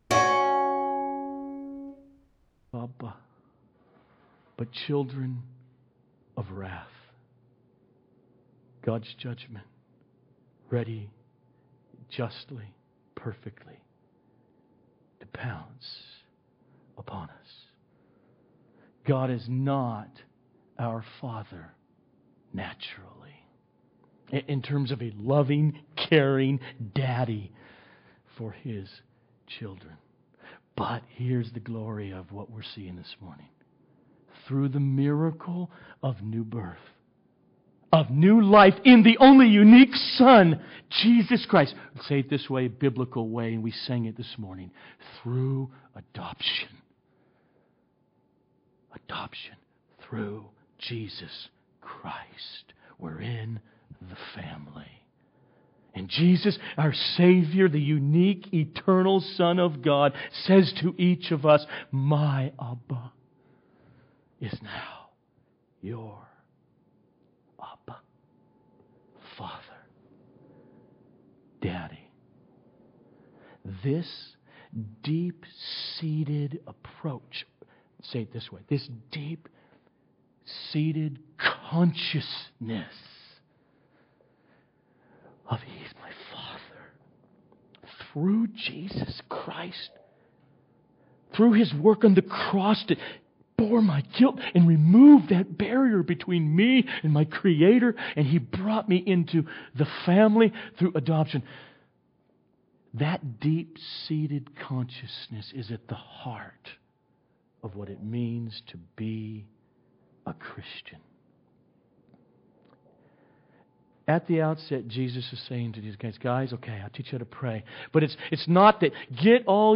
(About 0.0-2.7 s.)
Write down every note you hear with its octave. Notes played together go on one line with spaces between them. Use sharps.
C#4 F#4